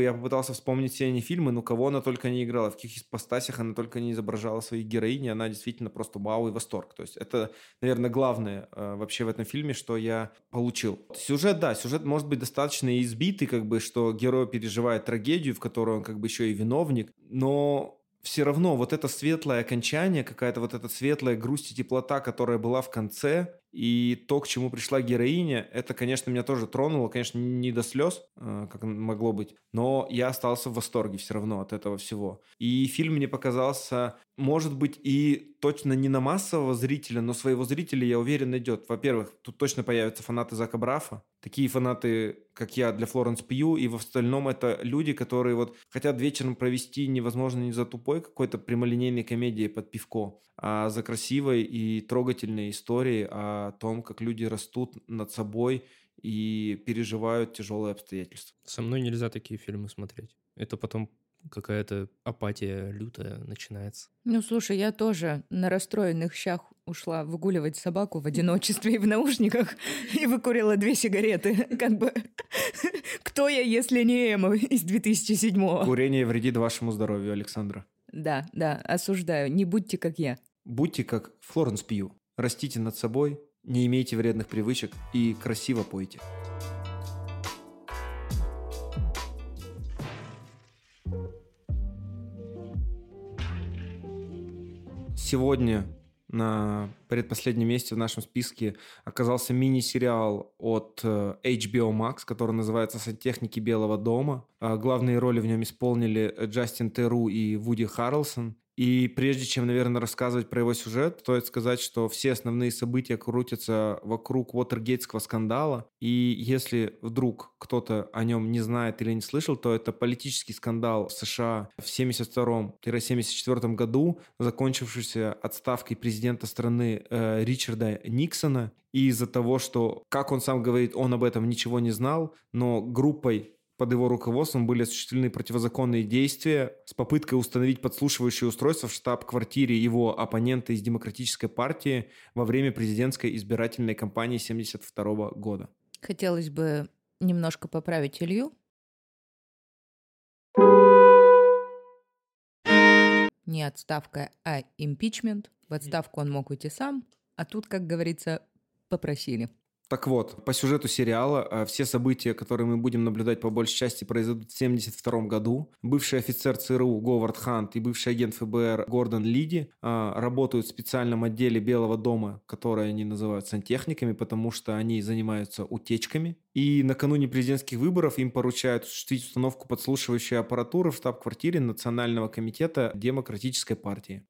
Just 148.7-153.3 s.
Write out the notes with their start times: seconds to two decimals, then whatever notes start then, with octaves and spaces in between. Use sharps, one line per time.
150.57 G3 G#4 B4
152.66 G#3 D#4 A#4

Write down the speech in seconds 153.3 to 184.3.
Не отставка, а импичмент. В отставку он мог уйти сам, а тут, как говорится, попросили. Так вот, по сюжету сериала э, все события, которые мы будем наблюдать по большей части, произойдут в 1972 году. Бывший офицер ЦРУ Говард Хант и бывший агент ФБР Гордон Лиди э, работают в специальном отделе Белого дома, который они называют сантехниками, потому что они занимаются утечками и накануне президентских выборов им поручают осуществить установку подслушивающей аппаратуры в штаб-квартире Национального комитета Демократической партии.